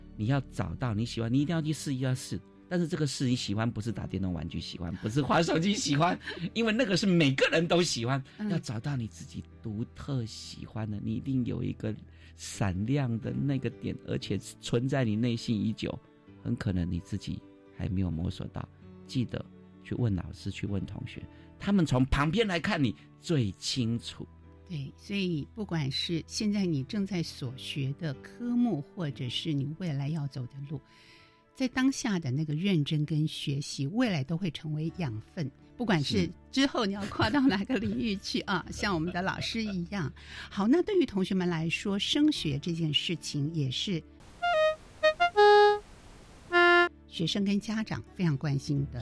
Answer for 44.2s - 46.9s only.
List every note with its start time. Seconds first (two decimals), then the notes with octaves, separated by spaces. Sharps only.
44.43 F5
44.54 D#5
45.03 D#5
45.20 F5
45.37 G#4
46.53 F4